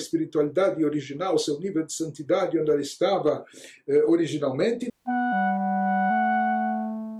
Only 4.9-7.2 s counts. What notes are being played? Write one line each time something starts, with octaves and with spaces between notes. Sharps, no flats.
B3 F#5
G3
F#5
A3